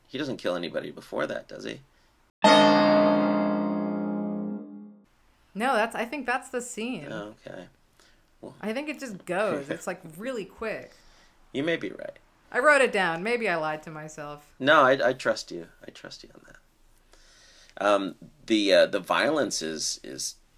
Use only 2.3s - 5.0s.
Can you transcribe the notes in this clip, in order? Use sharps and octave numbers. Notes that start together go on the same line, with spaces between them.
F2 G#3 C#4 D4 A#4 C5 D#5 A5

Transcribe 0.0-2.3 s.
He doesn't kill anybody before that, does he?